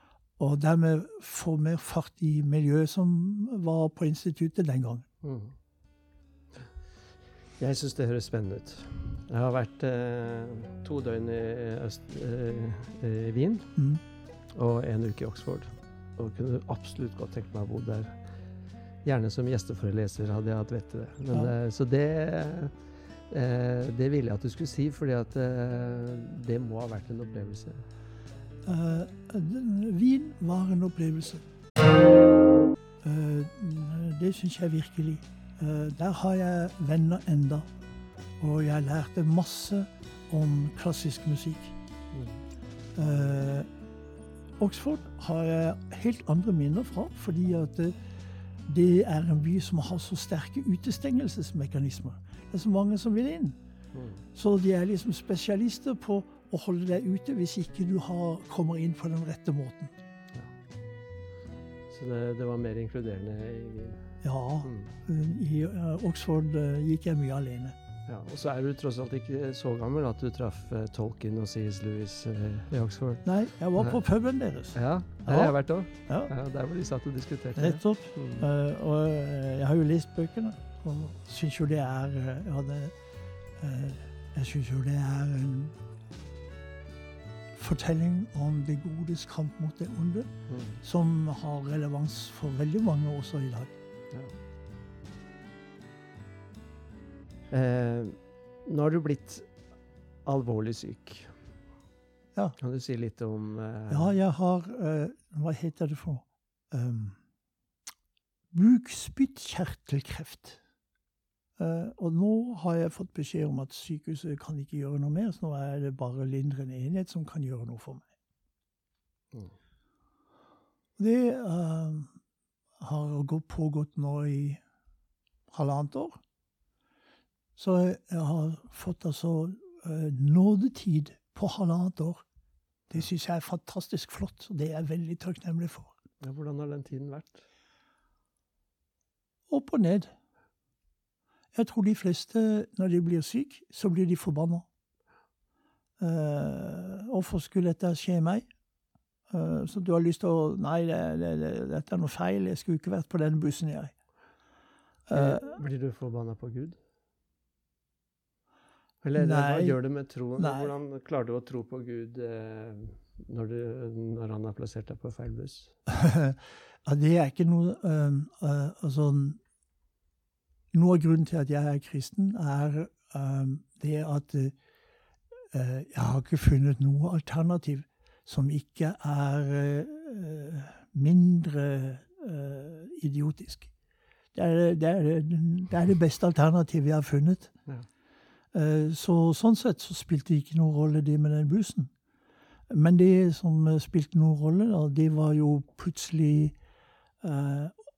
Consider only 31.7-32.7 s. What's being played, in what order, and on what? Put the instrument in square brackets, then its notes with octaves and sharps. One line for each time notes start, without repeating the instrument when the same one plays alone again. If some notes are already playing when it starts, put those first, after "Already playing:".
[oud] F2 D#3 F3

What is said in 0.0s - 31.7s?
og dermed få mer fart i miljøet som var på instituttet den gangen. Mm. Jeg syns det høres spennende ut. Jeg har vært eh, to døgn i, øst, eh, i Wien mm. og en uke i Oxford. Og kunne absolutt godt tenkt meg å bo der. Gjerne som gjesteforeleser, hadde jeg hatt vett til det. Men, ja. eh, så det Eh, det ville jeg at du skulle si, fordi at eh, det må ha vært en opplevelse. Uh, Wien var en opplevelse.